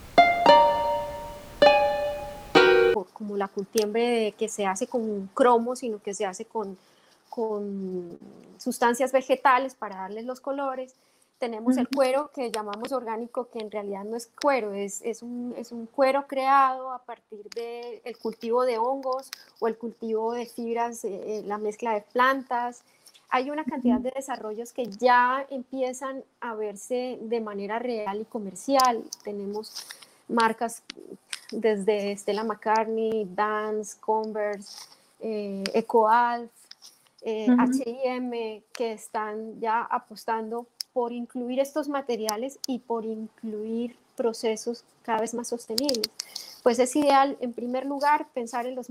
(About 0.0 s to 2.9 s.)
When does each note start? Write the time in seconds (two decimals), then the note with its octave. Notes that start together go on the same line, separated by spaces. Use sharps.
0.18 F5
0.46 D5 A#5
1.62 D5 G#5
2.55 F#4 G4 A#4 B4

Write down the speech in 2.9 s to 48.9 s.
como la cultiembre que se hace con cromo, sino que se hace con, con sustancias vegetales para darles los colores. Tenemos el cuero que llamamos orgánico, que en realidad no es cuero, es, es, un, es un, cuero creado a partir del el cultivo de hongos o el cultivo de fibras, eh, la mezcla de plantas, hay una cantidad de desarrollos que ya empiezan a verse de manera real y comercial. Tenemos marcas desde Stella McCartney, Dance, Converse, eh, EcoAlf, eh, H&M, que están ya apostando por incluir estos materiales y por incluir procesos cada vez más sostenibles. Pues es ideal, en primer lugar, pensar en los